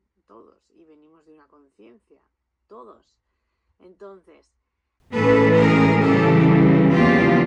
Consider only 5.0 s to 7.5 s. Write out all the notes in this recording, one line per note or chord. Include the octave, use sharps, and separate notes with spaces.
A2 E3 G#3 C#4 A4 B4
G#4 A#4
C#3 E3 G3 G4 A4
E2 C#3 F3 A#3 F4 G4